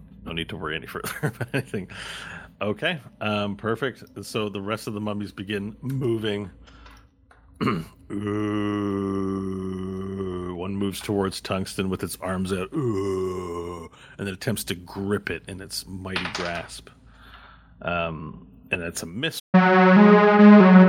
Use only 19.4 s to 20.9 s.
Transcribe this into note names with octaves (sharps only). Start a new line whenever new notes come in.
F#3
G#3
G#3
F#3